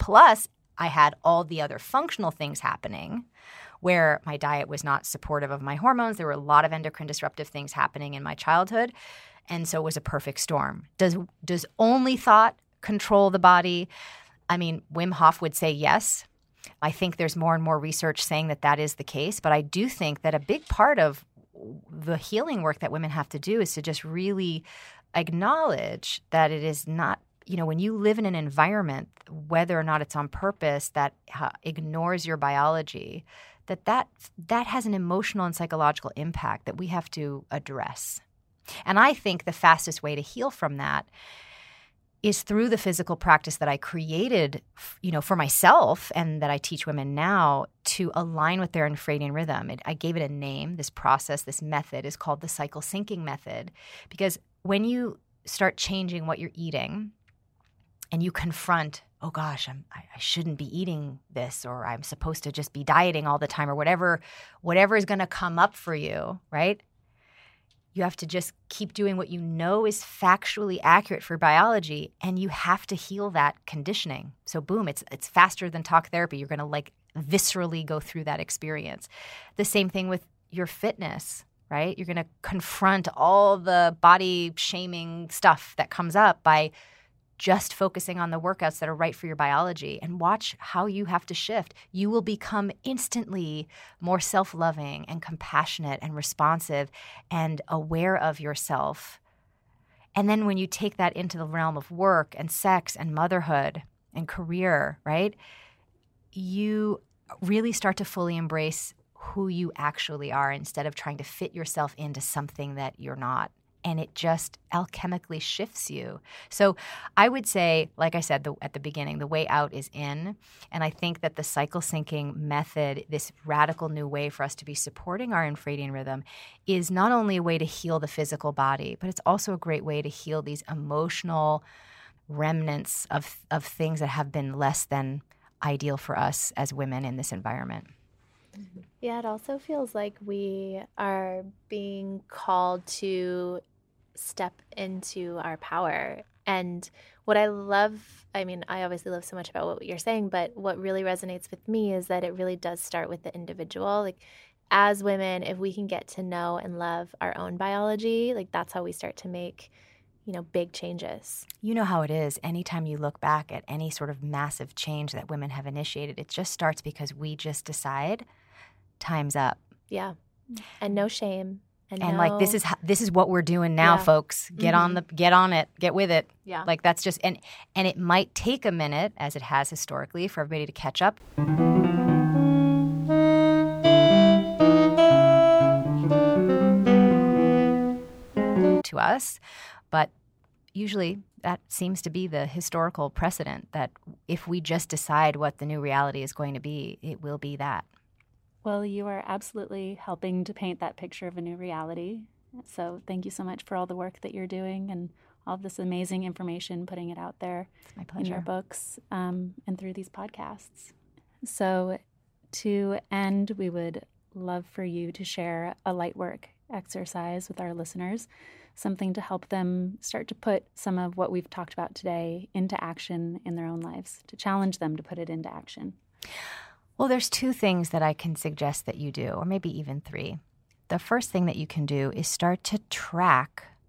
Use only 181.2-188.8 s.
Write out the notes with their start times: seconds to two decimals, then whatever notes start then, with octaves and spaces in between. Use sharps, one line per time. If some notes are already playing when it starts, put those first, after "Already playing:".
181.38 D3
181.48 D#3
181.58 E3 B3
181.75 F#3
181.84 F3
181.97 B3
182.08 D#3
182.34 C#4
183.09 D#4
183.84 D3 E4
184.10 G3
184.60 E3 D#4
184.98 E4
185.10 C#3
185.60 C#3
185.85 D3
186.03 E3
186.10 D#3 D4
186.36 F#3
186.48 C4
186.61 G3
186.86 G3 B3
187.11 F3
187.36 E3
188.36 G#3 C4
188.56 F#3
188.62 D4